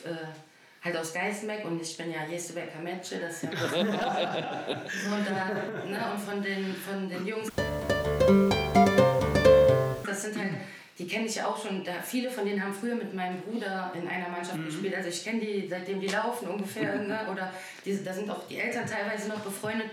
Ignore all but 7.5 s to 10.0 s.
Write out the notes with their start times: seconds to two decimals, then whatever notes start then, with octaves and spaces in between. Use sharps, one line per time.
7.58 D2 D5
7.81 D2
7.89 D5
8.05 D2
8.20 C5
8.28 G3
8.51 D2 G5
8.75 G3 F5
8.86 D5
8.98 C3 C5
9.21 D2
9.35 D5
9.45 D2 C5
9.68 C3